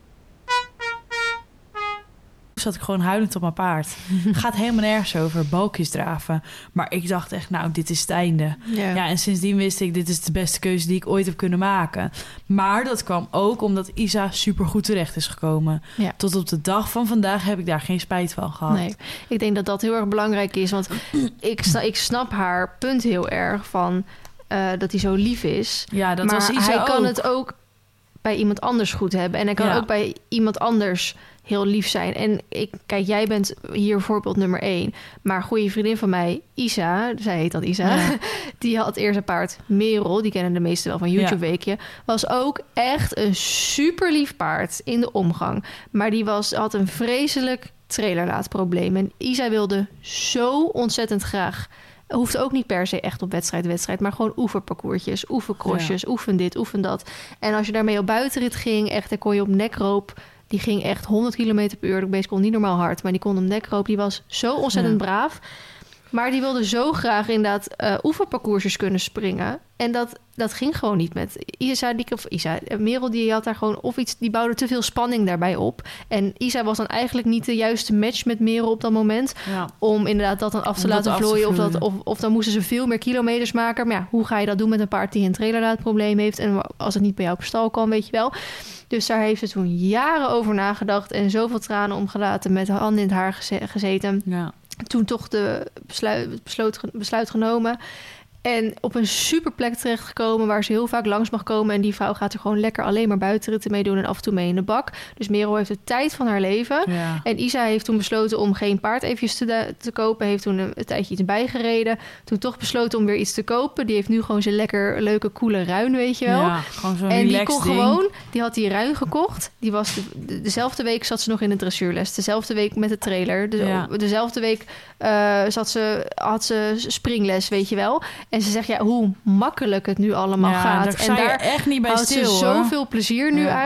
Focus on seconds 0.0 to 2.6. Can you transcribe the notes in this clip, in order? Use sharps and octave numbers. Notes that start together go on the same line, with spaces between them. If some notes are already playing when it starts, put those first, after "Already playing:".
B4
A#4
A#4
G#4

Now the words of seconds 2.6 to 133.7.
zat ik gewoon huilend op mijn paard. Gaat helemaal nergens over, balkjes draven. Maar ik dacht echt, nou, dit is het einde. Ja. Ja, en sindsdien wist ik, dit is de beste keuze die ik ooit heb kunnen maken. Maar dat kwam ook omdat Isa supergoed terecht is gekomen. Ja. Tot op de dag van vandaag heb ik daar geen spijt van gehad. Nee, ik denk dat dat heel erg belangrijk is. Want ik, ik snap haar punt heel erg van eh, dat hij zo lief is. Ja, dat maar was Isa hij kan het ook bij iemand anders goed hebben. En hij kan Ja. ook bij iemand anders heel lief zijn. En ik, kijk, jij bent hier voorbeeld nummer één. Maar een goede vriendin van mij, Isa, zij heet dan Isa, Ja. die had eerst een paard. Merel, die kennen de meesten wel van YouTube Weekje, was ook echt een super lief paard in de omgang. Maar die was, had een vreselijk trailerlaadprobleem. En Isa wilde zo ontzettend graag. Hoeft ook niet per se echt op wedstrijd, wedstrijd, maar gewoon oefenparcoursjes, oefencrossjes, oefen dit, oefen dat. En als je daarmee op buitenrit ging, echt, dan kon je op nekroop. Die ging echt 100 km per uur. De beest kon niet normaal hard, maar die kon op nekroop. Die was zo ontzettend Ja. braaf. Maar die wilde zo graag inderdaad eh oefenparcoursjes kunnen springen. En dat, dat ging gewoon niet met Isa. Die, of Isa, eh, Merel die had daar gewoon of iets, die bouwde te veel spanning daarbij op. En Isa was dan eigenlijk niet de juiste match met Merel op dat moment. Ja. Om inderdaad dat dan af te Om laten vlooien. Of, dat, of, of dan moesten ze veel meer kilometers maken. Maar ja, hoe ga je dat doen met een paard die een trailerlaadprobleem heeft? En als het niet bij jou op stal kan, weet je wel. Dus daar heeft ze toen jaren over nagedacht. En zoveel tranen omgelaten met de handen in het haar geze- gezeten Ja. toen toch de besluit, besloot, besluit genomen. En op een super plek terechtgekomen waar ze heel vaak langs mag komen. En die vrouw gaat er gewoon lekker alleen maar buitenritten mee doen en af en toe mee in de bak. Dus Merel heeft de tijd van haar leven. Ja. En Isa heeft toen besloten om geen paard eventjes te, te kopen. Heeft toen een, een tijdje iets bijgereden. Toen toch besloten om weer iets te kopen. Die heeft nu gewoon zijn lekker leuke, coole ruin, weet je wel. Ja, gewoon zo'n En die kon ding. gewoon, die had die ruin gekocht. Die was de, de- dezelfde week zat ze nog in de dressuurles. Dezelfde week met de trailer. De, Ja. Dezelfde week eh, zat ze, had ze springles, weet je wel. En ze zegt ja, hoe makkelijk het nu allemaal Ja, gaat. daar en daar echt niet bij houdt stil, ze hoor. zoveel plezier nu Ja.